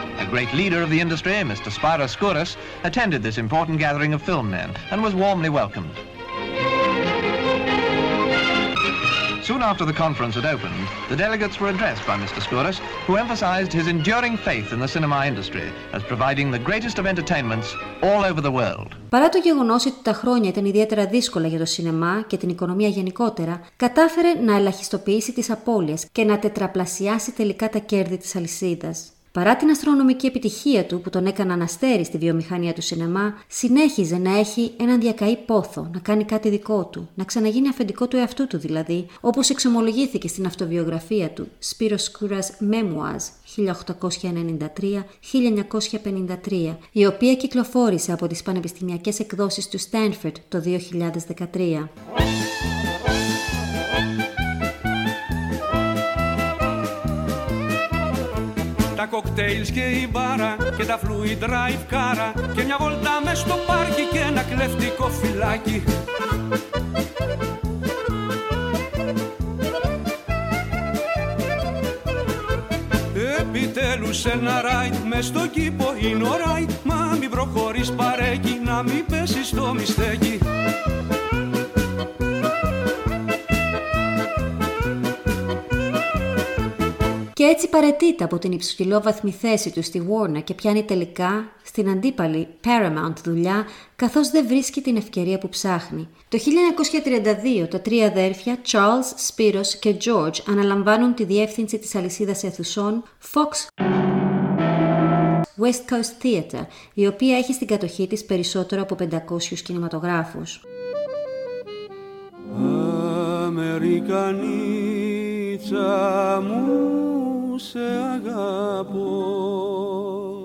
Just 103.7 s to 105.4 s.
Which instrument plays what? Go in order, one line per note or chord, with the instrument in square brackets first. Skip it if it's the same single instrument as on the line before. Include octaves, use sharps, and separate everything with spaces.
[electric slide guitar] F#2 D3 G3 [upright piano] F#4
[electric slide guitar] E3 A3 C4 [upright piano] E4
[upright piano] F4
E4
F4
E4
F4
E4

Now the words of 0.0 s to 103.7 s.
A great leader of the industry, Mr. Spiros Skouras, attended this important gathering of film men and was warmly welcomed. Soon after the conference had opened, the delegates were addressed by Mr. Skouras, who emphasized his enduring faith in the cinema industry as providing the greatest of entertainments all over the world. Παρά το γεγονό ότι τα χρόνια ήταν ιδιαίτερα δύσκολα για το σινεμά και την οικονομία γενικότερα, κατάφερε να ελαχιστοποιήσει τι απώλειε και να τετραπλασιάσει τελικά τα κέρδη τη αλυσίδα. Παρά την αστρονομική επιτυχία του που τον έκανε αναστέρι στη βιομηχανία του σινεμά, συνέχιζε να έχει έναν διακαή πόθο, να κάνει κάτι δικό του, να ξαναγίνει αφεντικό του εαυτού του δηλαδή, όπως εξομολογήθηκε στην αυτοβιογραφία του Spiros Skouras Memoirs 1893-1953, η οποία κυκλοφόρησε από τις πανεπιστημιακές εκδόσεις του Stanford το 2013. Τα κοκτέιλς και η μπάρα και τα fluid drive κάρα και μια βόλτα μες στο πάρκι και ένα κλεφτικό φυλάκι. Επιτέλους ένα ράιτ μες στο κήπο είναι ο ράιτ Μα μην προχωρείς παρέκει να μην πέσεις στο μιστέκι Και έτσι παρετείται από την υψηλόβαθμη θέση του στη Warner και πιάνει τελικά στην αντίπαλη Paramount δουλειά καθώς δεν βρίσκει την ευκαιρία που ψάχνει. Το 1932 τα τρία αδέρφια Charles, Spiros και George αναλαμβάνουν τη διεύθυνση της αλυσίδας αιθουσών Fox